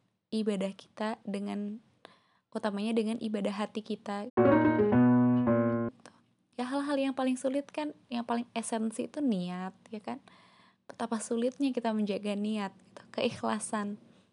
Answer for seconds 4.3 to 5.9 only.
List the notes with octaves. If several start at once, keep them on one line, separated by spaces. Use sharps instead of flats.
A#2 F#4
C#4
D#4
D#4
G#3
B2 B3
A#2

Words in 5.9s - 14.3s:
Gitu. Ya hal-hal yang paling sulit kan, yang paling esensi itu niat, ya kan? Betapa sulitnya kita menjaga niat, gitu. keikhlasan.